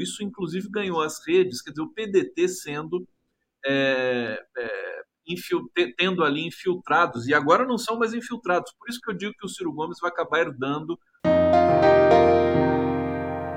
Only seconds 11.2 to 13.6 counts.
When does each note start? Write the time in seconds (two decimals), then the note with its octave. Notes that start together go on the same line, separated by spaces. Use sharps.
11.24 F2 D#4
11.53 F4
11.68 C3 D#3
11.82 D#4 G4
12.11 F2 F4 A#4
12.54 C3 D#3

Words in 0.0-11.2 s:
Isso, inclusive, ganhou as redes, quer dizer, o PDT sendo. É, é, tendo ali infiltrados, e agora não são mais infiltrados. Por isso que eu digo que o Ciro Gomes vai acabar herdando